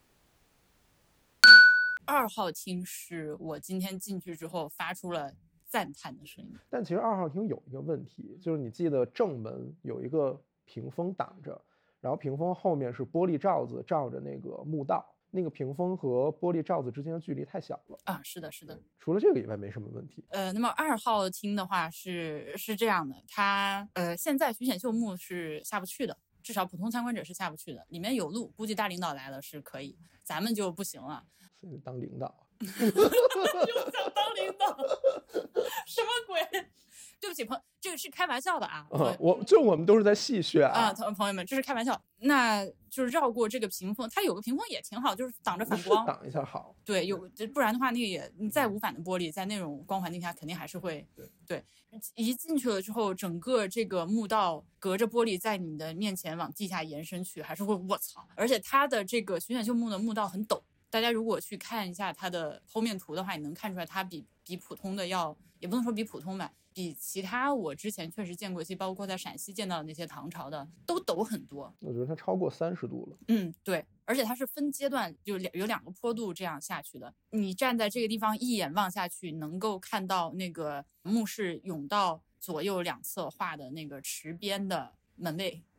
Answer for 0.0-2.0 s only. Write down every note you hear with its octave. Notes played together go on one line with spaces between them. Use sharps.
F#6